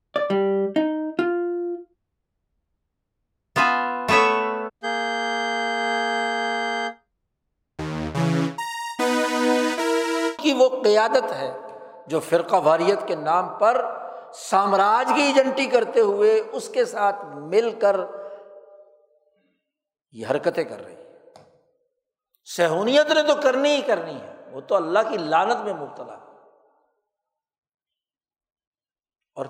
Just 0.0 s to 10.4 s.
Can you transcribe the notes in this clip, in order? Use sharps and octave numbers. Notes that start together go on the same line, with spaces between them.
D5
G3
D#4
F4
B3 F4 E5 G#5
A3 B3 B4 C#5 E5
A#3 G#4 G6
D#2
C#3 E3
A#5
B3 D#4 B4
E4 A#4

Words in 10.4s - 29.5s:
کی وہ قیادت ہے جو فرقہ واریت کے نام پر سامراج کی ایجنٹی کرتے ہوئے اس کے ساتھ مل کر یہ حرکتیں کر رہی ہے سہونیت نے تو کرنی ہی کرنی ہے۔ وہ تو اللہ کی لانت میں مبتلا اور